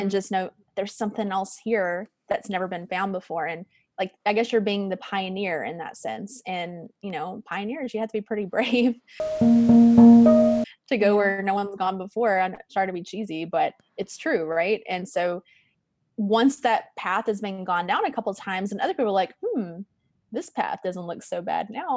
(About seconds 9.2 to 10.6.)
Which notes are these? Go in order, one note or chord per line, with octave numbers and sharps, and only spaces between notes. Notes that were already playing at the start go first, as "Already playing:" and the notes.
Already playing: D#5
A#3
A#3
A#3
D#5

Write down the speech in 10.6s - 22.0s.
to go yeah. where no one's gone before. I'm sorry to be cheesy, but it's true, right? And so once that path has been gone down a couple times and other people are like, hmm, this path doesn't look so bad now.